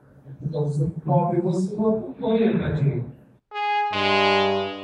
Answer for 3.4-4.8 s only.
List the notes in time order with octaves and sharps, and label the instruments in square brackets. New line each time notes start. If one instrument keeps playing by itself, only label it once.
[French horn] G#4
[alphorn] G2 [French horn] G#3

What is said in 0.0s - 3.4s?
Então, você pobre, você não acompanha, tadinho.